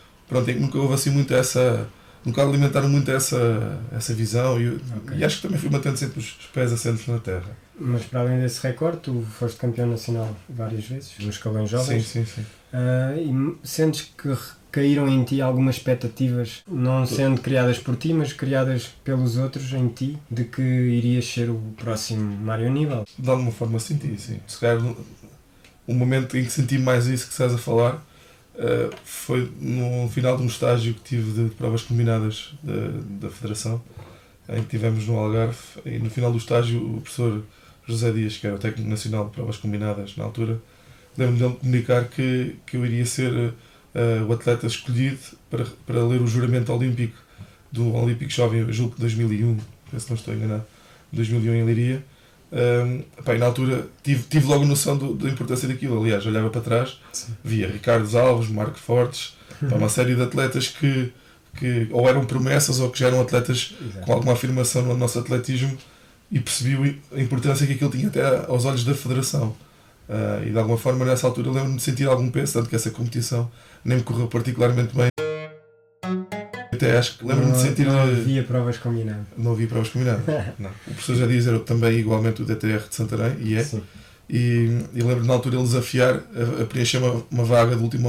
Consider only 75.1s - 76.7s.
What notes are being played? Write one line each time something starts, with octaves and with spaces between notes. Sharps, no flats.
D#3
F#3
G#3
B3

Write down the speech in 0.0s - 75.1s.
Pronto, que nunca houve assim muito essa. Nunca alimentaram muito essa, essa visão e, eu- Ok. e acho que também fui mantendo sempre os pés assentos na terra. Mas para além desse recorde, tu foste campeão nacional várias vezes, nos escalões jovens. Sim, sim, sim. Ah, e sentes que recaíram em ti algumas expectativas, não sendo criadas por ti, mas criadas pelos outros em ti, de que irias ser o próximo Mário Aníbal? de alguma forma senti, sim. Se calhar o momento em que senti mais isso que estás a falar eh, foi no final de um estágio que tive de provas combinadas da, da Federação, em que tivemos no Algarve, e no final do estágio o professor José Dias, que era o técnico nacional de provas combinadas na altura, lembro-me dele comunicar que, que eu iria ser eh, o atleta escolhido para, para ler o juramento olímpico do Olímpico Jovem, julgo que 2001, se não estou enganado, 2001 em Liria. Um, pá, e na altura tive, tive logo noção do- da importância daquilo. Aliás, olhava para trás, Sim. via Ricardo Alves, Marco Fortes, pá, uma série de atletas que, que ou eram promessas ou que já eram atletas com alguma afirmação no nosso atletismo e percebi a importância que aquilo tinha até aos olhos da Federação. Ah, e de alguma forma, nessa altura, lembro-me de sentir algum peso, tanto que essa competição nem me correu particularmente bem.